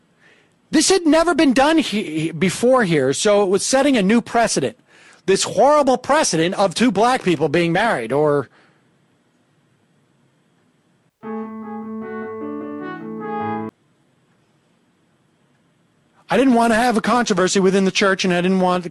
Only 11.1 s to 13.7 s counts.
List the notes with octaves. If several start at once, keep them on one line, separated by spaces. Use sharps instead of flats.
A3 G#4
A3
A3 G#4
A3
A3 F#4
A3
D4
D4
E3 F#4
A3
A3 G#4
A2